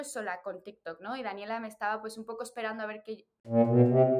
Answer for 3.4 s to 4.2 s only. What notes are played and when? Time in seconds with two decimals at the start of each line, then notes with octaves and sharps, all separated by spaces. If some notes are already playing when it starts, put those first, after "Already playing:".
3.47 A#2
3.67 B2
3.88 C3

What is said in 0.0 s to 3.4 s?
sola con TikTok, ¿no? Y Daniela me estaba pues un poco esperando a ver qué,